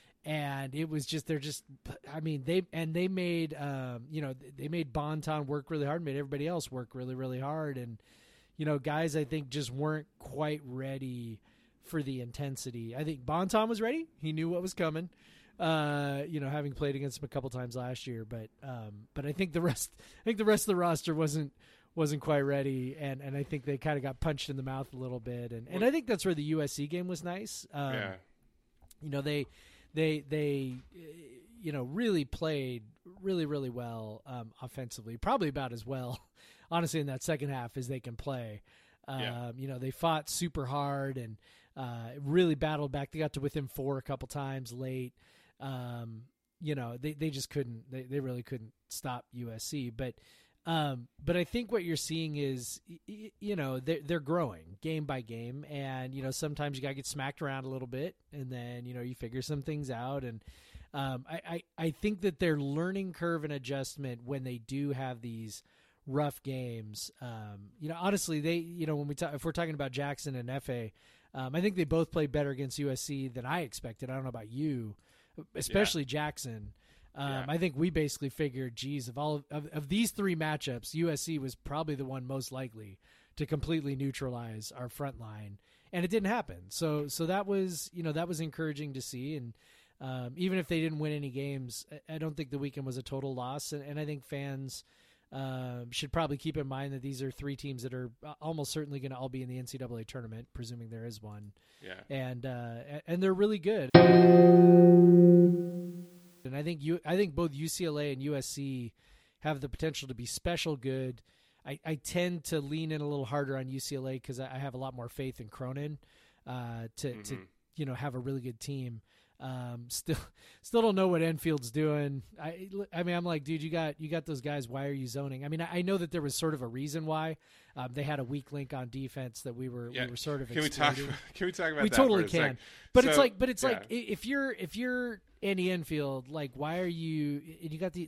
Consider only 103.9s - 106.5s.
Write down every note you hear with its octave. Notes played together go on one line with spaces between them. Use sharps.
F3 F#4 C5 D#5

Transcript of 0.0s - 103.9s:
and it was just they're just i mean they and they made um you know they made bonton work really hard made everybody else work really really hard. And you know guys i think just weren't quite ready for the intensity. I think bonton was ready. He knew what was coming uh you know having played against him a couple times last year. But um but i think the rest i think the rest of the roster wasn't wasn't quite ready and and i think they kind of got punched in the mouth a little bit and and i think that's where the usc game was nice um, yeah you know they they they you know really played really really well um, offensively, probably about as well, honestly, in that second half as they can play. Yeah. Um, you know, they fought super hard and uh, really battled back. They got to within four a couple times late. Um, you know, they, they just couldn't, they, they really couldn't stop USC. But um, but I think what you're seeing is, you know, they're, they're growing game by game, and you know sometimes you gotta get smacked around a little bit, and then you know you figure some things out, and um, I, I I think that their learning curve and adjustment when they do have these rough games, um, you know, honestly, they you know when we talk if we're talking about Jackson and Efe, um, I think they both played better against USC than I expected. I don't know about you, especially yeah. Jackson. Um, yeah. I think we basically figured, geez, of all of, of these three matchups, USC was probably the one most likely to completely neutralize our front line, and it didn't happen. So, so that was you know that was encouraging to see, and um, even if they didn't win any games, I don't think the weekend was a total loss, and, and I think fans. Uh, should probably keep in mind that these are three teams that are almost certainly going to all be in the NCAA tournament, presuming there is one. Yeah, and uh, and they're really good.